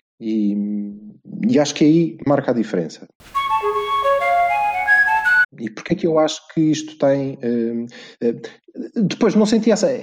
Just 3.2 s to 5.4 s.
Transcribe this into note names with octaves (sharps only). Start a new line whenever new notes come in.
C#6
A5
G#4
C#6
C#5
F5
G#5
F#5
G#6
A5
F#6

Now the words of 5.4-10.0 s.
E porquê é que eu acho que isto tem. eh, eh, depois não senti essa.